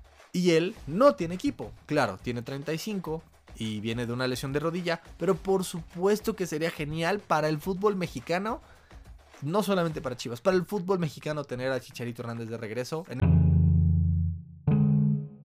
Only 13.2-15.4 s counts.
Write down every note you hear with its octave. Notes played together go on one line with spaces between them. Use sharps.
F2 C#3 E3
D3 G#3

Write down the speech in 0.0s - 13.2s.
y él no tiene equipo. Claro, tiene 35 y viene de una lesión de rodilla, pero por supuesto que sería genial para el fútbol mexicano no solamente para Chivas, para el fútbol mexicano tener a Chicharito Hernández de regreso en